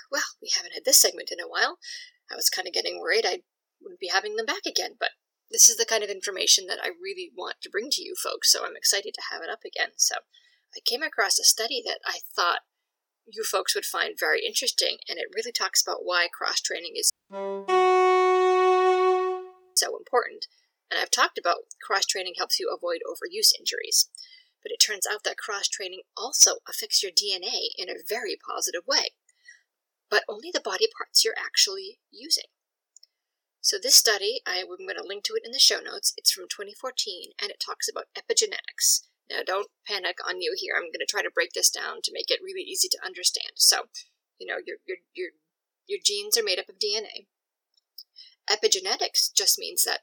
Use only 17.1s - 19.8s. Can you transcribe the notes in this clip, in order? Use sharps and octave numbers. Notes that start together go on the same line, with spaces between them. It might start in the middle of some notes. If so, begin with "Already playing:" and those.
G3
F#4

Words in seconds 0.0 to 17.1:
Well, we haven't had this segment in a while. I was kind of getting worried I wouldn't be having them back again, but this is the kind of information that I really want to bring to you folks, so I'm excited to have it up again. So I came across a study that I thought you folks would find very interesting, and it really talks about why cross training is